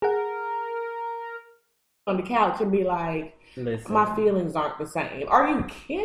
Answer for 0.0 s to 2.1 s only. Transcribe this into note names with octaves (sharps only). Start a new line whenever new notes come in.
G#4 A#4 F#5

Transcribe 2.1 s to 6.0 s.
on the couch and be like, Listen, "My feelings aren't the same." Are you kidding